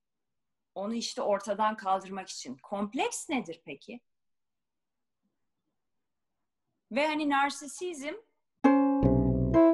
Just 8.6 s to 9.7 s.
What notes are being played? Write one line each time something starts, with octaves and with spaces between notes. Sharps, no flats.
C#4 C5
B1 C3
E4 C5